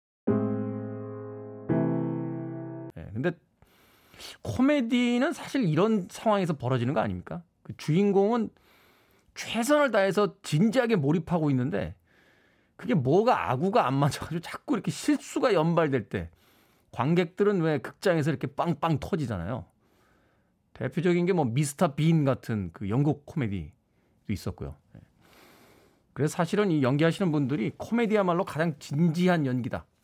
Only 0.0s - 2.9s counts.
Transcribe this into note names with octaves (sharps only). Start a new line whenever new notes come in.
A2 G#3 C4
C3 E3 A3